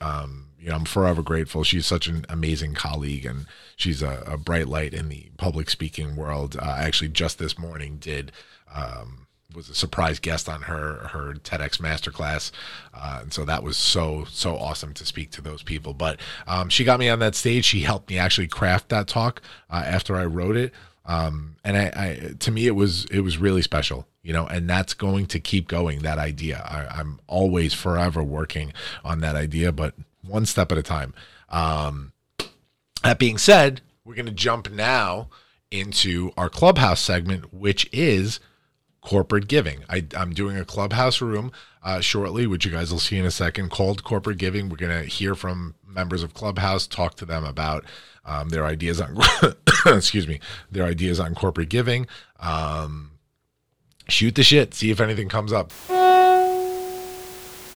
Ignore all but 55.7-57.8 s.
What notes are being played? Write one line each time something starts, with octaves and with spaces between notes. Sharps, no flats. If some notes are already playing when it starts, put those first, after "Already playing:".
F#4